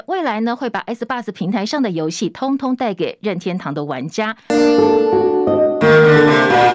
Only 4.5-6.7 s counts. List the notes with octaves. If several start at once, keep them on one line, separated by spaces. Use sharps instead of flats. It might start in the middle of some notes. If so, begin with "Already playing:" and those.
Already playing: A#3 D4
A4
F#4
D#5
D#3 A#3
D3
A4
C3
A#2 F#4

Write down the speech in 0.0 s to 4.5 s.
未来呢会把 S Bus 平台上的游戏通通带给任天堂的玩家，